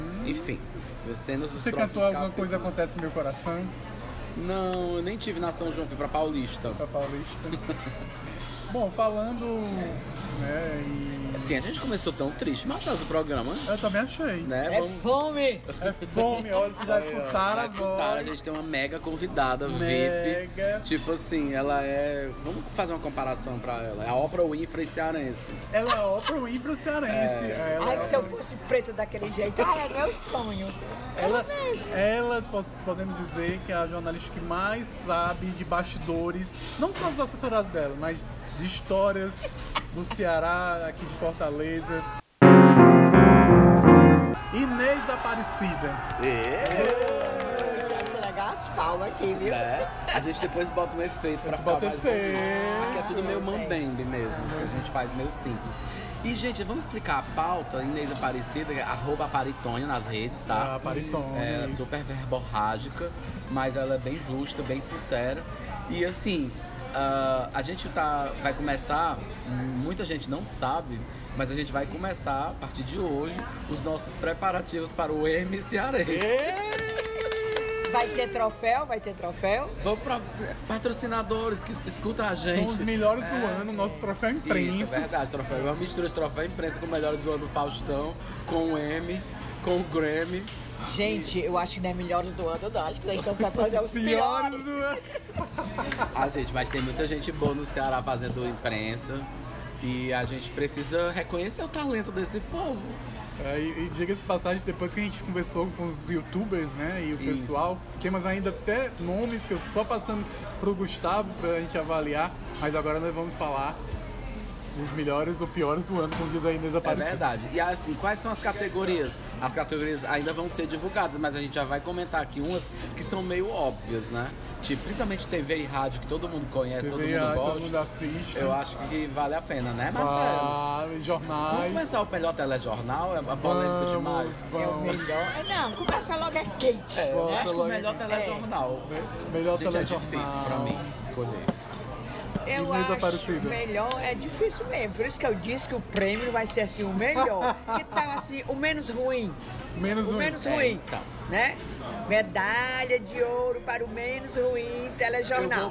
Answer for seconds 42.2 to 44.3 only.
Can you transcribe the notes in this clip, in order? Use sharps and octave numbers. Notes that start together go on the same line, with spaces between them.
C#3 F#3 C4 F4 G#4
C3 F3 A#3 F4
C#2 C3 F#3
C2 A#2 F3
F2 D#3 A#3 C#4 F4